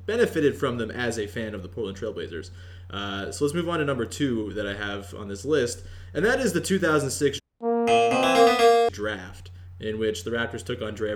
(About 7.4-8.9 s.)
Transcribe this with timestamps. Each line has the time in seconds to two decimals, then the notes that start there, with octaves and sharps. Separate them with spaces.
7.63 A#3
7.88 A#2
8.11 B2 C4
8.23 E3
8.35 A#3
8.47 B3
8.59 A#3